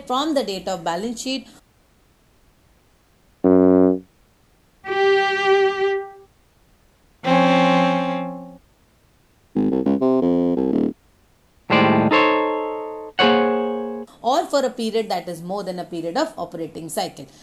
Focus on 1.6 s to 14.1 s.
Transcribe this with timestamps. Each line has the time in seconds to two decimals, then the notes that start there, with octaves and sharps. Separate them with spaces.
3.44 F#2
4.88 G4
7.24 F3 C4 C#4
9.55 G#1
9.71 C2
9.85 C#2
10.01 C3
10.22 F2
10.56 C2
10.72 D#1
11.70 D#2 A2 G3 G#3 C5 D5
12.11 D#4 A4 C5 C#5
13.19 A#3 G#4 A#4 C5 C#5 F#5